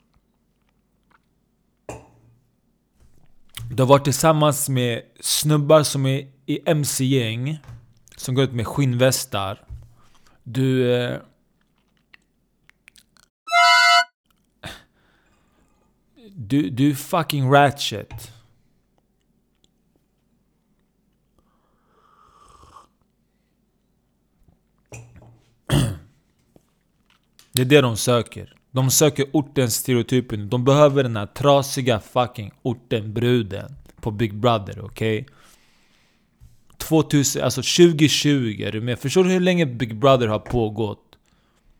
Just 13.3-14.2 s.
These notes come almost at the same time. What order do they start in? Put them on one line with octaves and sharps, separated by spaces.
E6 F5 B5 F#6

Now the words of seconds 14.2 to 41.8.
du, du är fucking ratchet. Det är det de söker. De söker ortens stereotypen. De behöver den här trasiga fucking orten-bruden på Big Brother, okej? Okay? 2000, alltså 2020, är du med? Förstår du hur länge Big Brother har pågått?